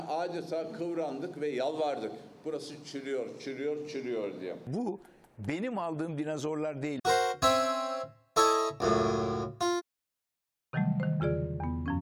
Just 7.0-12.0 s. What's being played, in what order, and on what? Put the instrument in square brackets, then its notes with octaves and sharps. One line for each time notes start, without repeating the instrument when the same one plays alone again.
[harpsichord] F#4 A#4 C5
C4 C#4 C#5 E5 G#5
E4 A4 C#5 D#5 G#5
C#2 F#2 A2
F4
[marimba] C3 D#3 E3 F#3 G3 A3
D#3 C5
E2 C#3 F4 G#4 D5
E2 B3
F#2 F3 C#4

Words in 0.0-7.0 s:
Adeta kıvrandık ve yalvardık. Burası çürüyor, çürüyor, çürüyor diye. Bu benim aldığım dinozorlar değil.